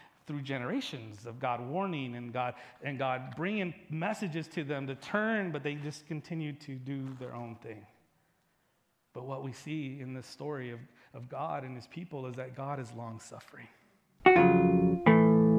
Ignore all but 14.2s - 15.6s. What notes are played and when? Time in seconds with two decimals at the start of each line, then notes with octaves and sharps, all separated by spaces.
14.26 F#4
14.35 F2 C#3 F#3 F4
15.06 A2 E3 A3